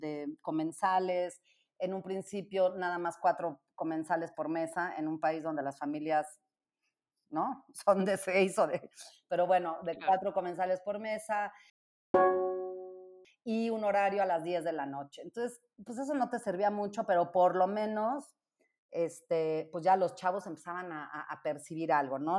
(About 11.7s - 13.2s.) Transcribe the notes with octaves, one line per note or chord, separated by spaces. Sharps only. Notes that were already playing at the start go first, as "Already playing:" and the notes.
F#4 C#5